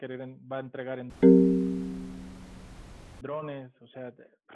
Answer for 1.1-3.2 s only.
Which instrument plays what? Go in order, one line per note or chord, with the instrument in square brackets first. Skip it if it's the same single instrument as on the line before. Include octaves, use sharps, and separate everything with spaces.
[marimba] F#3 C4 G4 A#4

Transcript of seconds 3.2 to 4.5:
drones, o sea,